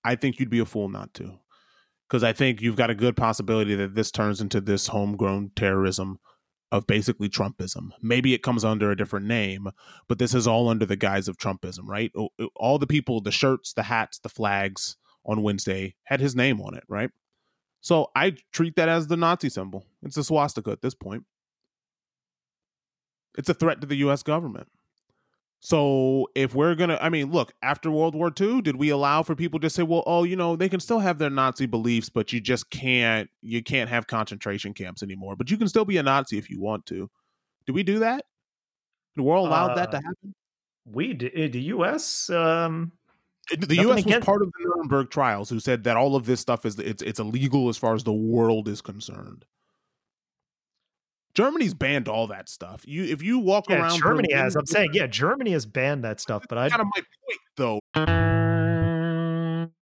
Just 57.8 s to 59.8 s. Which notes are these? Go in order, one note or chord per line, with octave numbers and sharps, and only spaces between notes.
D#3
F#2 E3
G#2
A2
G#2